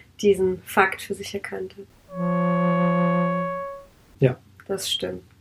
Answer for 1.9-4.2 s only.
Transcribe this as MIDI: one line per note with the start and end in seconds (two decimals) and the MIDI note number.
2.11 3.61 53
2.11 3.86 73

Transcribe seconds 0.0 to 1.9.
diesen Fakt für sich erkannt hat.